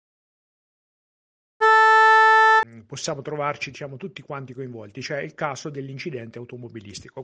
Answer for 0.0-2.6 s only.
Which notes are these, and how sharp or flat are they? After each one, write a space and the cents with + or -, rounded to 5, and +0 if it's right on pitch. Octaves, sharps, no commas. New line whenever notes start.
A4 +0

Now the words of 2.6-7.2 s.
possiamo trovarci diciamo, tutti quanti coinvolti, cioè il caso dell'incidente automobilistico.